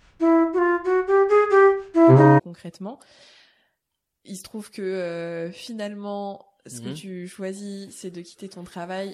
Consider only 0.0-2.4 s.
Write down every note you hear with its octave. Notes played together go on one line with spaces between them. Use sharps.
E4
F#4
F4
F#4
G4
G#4
G4
E4
C3
C#3 D#4